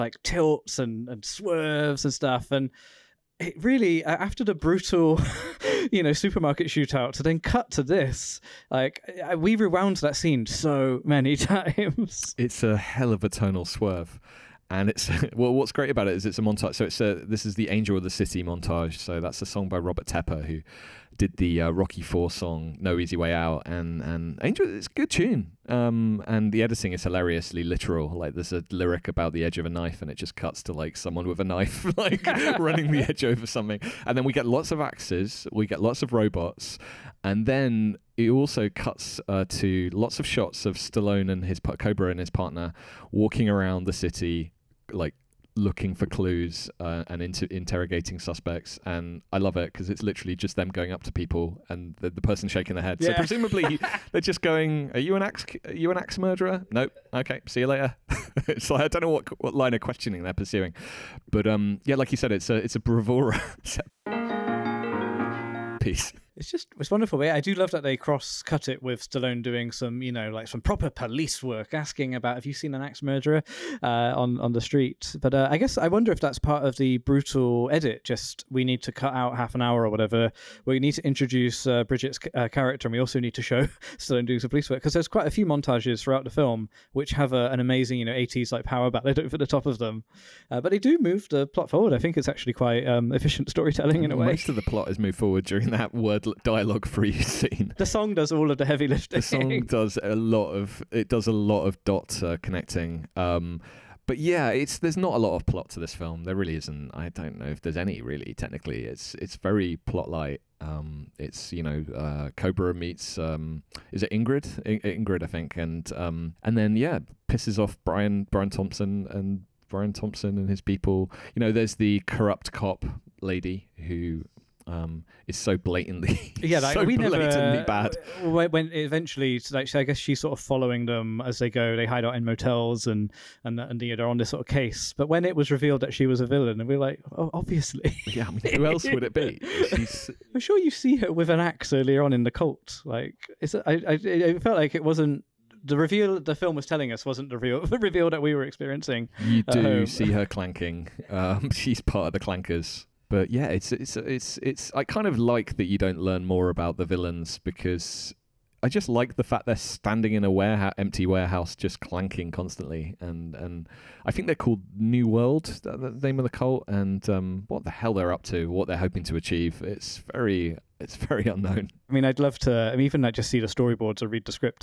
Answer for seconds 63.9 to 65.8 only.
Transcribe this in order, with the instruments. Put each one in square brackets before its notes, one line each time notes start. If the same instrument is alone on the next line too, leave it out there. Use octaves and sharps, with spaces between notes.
[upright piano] G#3
[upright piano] A#3 [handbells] A#4
[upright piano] G#3 [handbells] F5
[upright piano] A#2 [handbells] F5
[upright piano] A#2 [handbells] G#5
[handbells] A#4
[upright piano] G#2
[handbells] F#4
[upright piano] A#2 [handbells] C#4
[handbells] F4
F5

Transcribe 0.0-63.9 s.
like tilts and, and swerves and stuff. And it really uh, after the brutal you know supermarket shootout to then cut to this like I- we rewound that scene so many times It's a hell of a tonal swerve. And it's well. What's great about it is it's a montage. So it's a this is the Angel of the City montage. So that's a song by Robert Tepper who did the uh, Rocky Four song "No Easy Way Out." And and Angel, it's a good tune. Um, and the editing is hilariously literal. Like there's a lyric about the edge of a knife, and it just cuts to like someone with a knife like running the edge over something. And then we get lots of axes. We get lots of robots, and then it also cuts uh, to lots of shots of Stallone and his Cobra and his partner walking around the city, like looking for clues uh, and inter- interrogating suspects. And I love it because it's literally just them going up to people and the, the person shaking their head. So presumably they're just going, "Are you an axe? Are you an axe murderer? Nope. Okay. See you later." it's like I don't know what what line of questioning they're pursuing, but um, yeah, like you said, it's a it's a bravura set